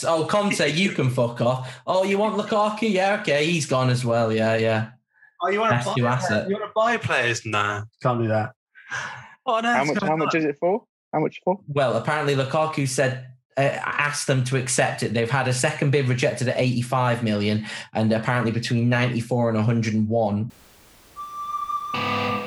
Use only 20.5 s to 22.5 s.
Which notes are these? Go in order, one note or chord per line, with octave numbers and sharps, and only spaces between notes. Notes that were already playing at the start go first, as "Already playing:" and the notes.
D6
G#2 B3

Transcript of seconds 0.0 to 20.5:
Oh, Conte, you can fuck off. Oh, you want Lukaku? Yeah, okay, he's gone as well. Yeah, yeah. oh, you want That's to your buy asset. You want to buy players? Nah, can't do that. Oh no, how much? How much is it for? How much for? Well, apparently Lukaku said uh, asked them to accept it. They've had a second bid rejected at 85 million, and apparently between 94 and 101